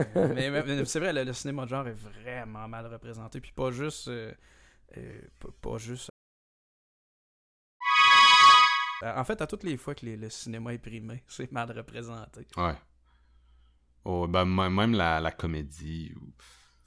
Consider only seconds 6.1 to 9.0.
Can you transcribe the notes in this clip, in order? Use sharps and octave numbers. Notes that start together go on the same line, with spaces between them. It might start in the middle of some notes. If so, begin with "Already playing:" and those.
B5 C#6 D#6 G#6